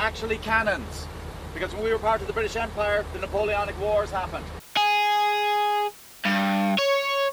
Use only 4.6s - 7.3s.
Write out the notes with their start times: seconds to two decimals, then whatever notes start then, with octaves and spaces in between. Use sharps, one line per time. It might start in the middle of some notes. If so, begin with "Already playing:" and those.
4.77 G#4
6.25 G2
6.78 C#5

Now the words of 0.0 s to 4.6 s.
actually cannons. Because when we were part of the British Empire, the Napoleonic Wars happened.